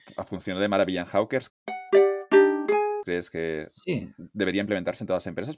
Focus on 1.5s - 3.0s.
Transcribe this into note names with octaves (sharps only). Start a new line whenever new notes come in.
F#5
G4 D5 F#5
D4 D#4 G4
G#4 G#5